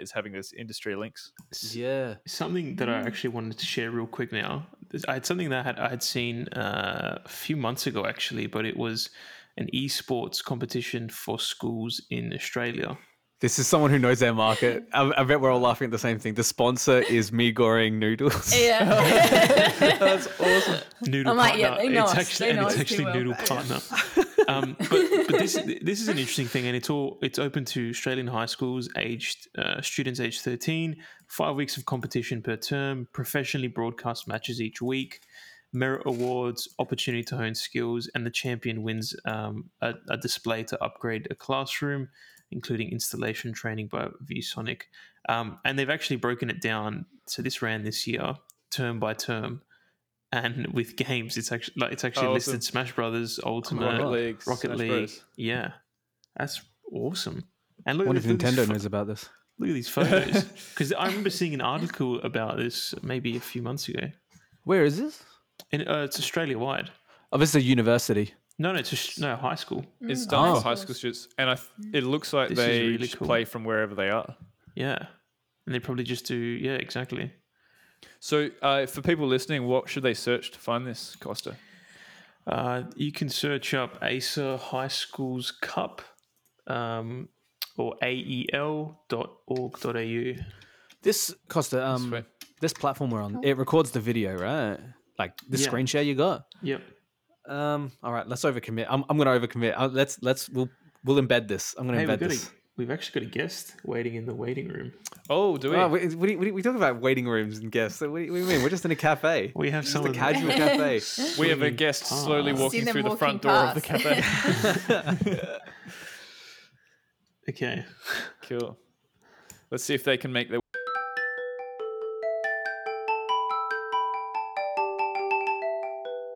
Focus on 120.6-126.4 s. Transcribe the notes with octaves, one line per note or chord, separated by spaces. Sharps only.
B4 G6
E6
G5 G6
B4 A6
B4
G5
A4
A4
E5
G5 A6
G5 G6
A4 G5
A4 A5
G5 B5
G5 E6
A4 G6
G5 B5
G5
G5 A5
D5 G5
G4 A5
G5 A5
G5
G4
A5
G5
A5
E5
G5
B4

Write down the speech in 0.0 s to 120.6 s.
is having those industry links. yeah. Something that I actually wanted to share real quick now. I had something that I had, I had seen uh, a few months ago, actually, but it was an esports competition for schools in Australia. This is someone who knows their market. I, I bet we're all laughing at the same thing. The sponsor is Mi Goreng noodles. Yeah. That's awesome. Noodle I'm like, partner. yeah, they know it's us. actually, and know it's us too actually well. noodle partner. um, but but this this is an interesting thing, and it's all it's open to Australian high schools, aged uh, students aged thirteen. Five weeks of competition per term, professionally broadcast matches each week, merit awards, opportunity to hone skills, and the champion wins um, a, a display to upgrade a classroom, including installation training by ViewSonic. Um, and they've actually broken it down. So this ran this year, term by term and with games, it's actually like it's actually Oh, listed awesome. Smash Brothers, Ultimate, Rocket League, Rocket League. Bros. Yeah, that's awesome. And look, I wonder if look at these Nintendo pho- knows about this. Look at these photos because I remember seeing an article about this maybe a few months ago. Where is this? And uh, it's Australia wide. Oh, this is a university. No, no, it's just no high school. It's done Oh. for high school students, and I th- it looks like This is they really just cool. play from wherever they are. Yeah, and they probably just do yeah exactly. So, uh, for people listening, what should they search to find this, Costa? Uh, you can search up Acer High Schools Cup um, or ael.org.au. This Costa, um, Sweet. this platform we're on, it records the video, right? Like the Yeah. screen share you got. Yep. Um, all right, let's overcommit. I'm, I'm going to overcommit. Uh, let's let's we'll we'll embed this. I'm going to Hey, we've, embed this. a, we've actually got a guest waiting in the waiting room. Oh, do we? Oh, we, we, we, we talk about waiting rooms and guests. What do you, what do you mean? We're just in a cafe. We have just a casual cafe. we have a guest past. slowly walking them through the walking front door of the cafe. Okay. cool. Let's see if they can make their